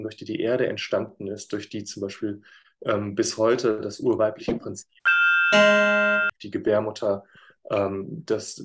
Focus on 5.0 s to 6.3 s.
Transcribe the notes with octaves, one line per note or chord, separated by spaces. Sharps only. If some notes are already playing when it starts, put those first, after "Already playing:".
F6 G6 E7
G#3